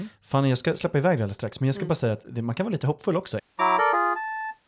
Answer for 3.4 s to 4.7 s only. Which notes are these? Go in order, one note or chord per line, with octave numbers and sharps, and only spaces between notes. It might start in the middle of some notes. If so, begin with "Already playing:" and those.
F#3 E4 A#5 D6
A4 A#4 D5
F4 G#4
A5